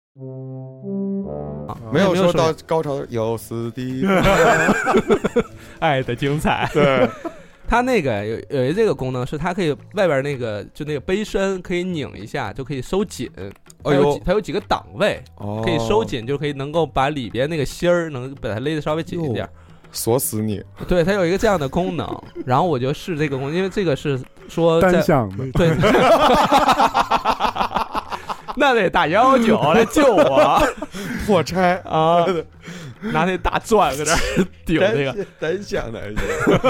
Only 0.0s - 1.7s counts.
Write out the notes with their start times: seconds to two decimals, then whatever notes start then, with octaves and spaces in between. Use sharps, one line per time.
0.18 C3
0.83 G3
1.24 D2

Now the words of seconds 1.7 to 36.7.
没有说没有声到高潮有死的，爱的精彩。对，它那个有有一这个功能是它可以外边那个就那个杯身可以拧一下就可以收紧，它哎呦有几，它有几个档位哦可以收，紧，就可以能够把里边那个芯儿能把它勒得稍微紧一点。锁死你，对，它有一个这样的功能，然后我就试这个功能，因为这个是说在单向的，对那得打幺幺九来救我。破拆，啊！拿那大钻搁这儿顶那个，单向的，